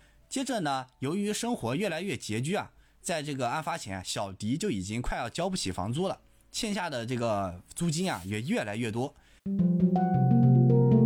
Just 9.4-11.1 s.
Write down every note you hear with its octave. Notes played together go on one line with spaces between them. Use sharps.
G3
F3
F#3
F#5
C3
A#3
C3
F4
A#4
A3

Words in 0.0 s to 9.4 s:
接着呢，由于生活越来越拮据啊，在这个案发前，小迪就已经快要交不起房租了欠下的这个租金啊也越来越多。